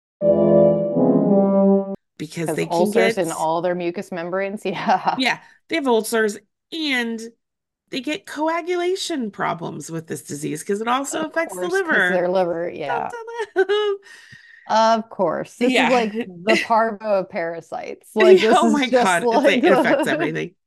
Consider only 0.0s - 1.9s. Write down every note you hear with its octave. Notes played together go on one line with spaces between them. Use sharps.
F2 E3 G#3 F4 D5
C#3 E3 F3 G#3 B3 C4
G3